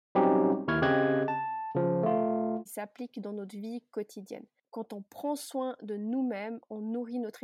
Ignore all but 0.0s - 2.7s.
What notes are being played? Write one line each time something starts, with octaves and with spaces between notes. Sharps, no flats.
F#3 G3 C4 C#4 D#4 G4
D#2 E4 C#6 F6 G#6
C#3 C4 G4 D#5 F#6 G#6
A5
C#3 F3
A3 F4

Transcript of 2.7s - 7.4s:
s'applique dans notre vie quotidienne. Quand on prend soin de nous-mêmes, on nourrit notre